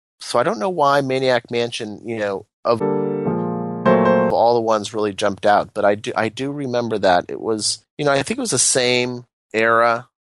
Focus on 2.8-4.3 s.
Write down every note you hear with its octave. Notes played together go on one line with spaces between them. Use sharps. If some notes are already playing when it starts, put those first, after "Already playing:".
Already playing: D3 G3 A#3 A4
A#2 F3 G#3
A#2 F#3 A3 C5
C5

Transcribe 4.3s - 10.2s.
all the ones really jumped out, but I do I do remember that it was, you know, I think it was the same era,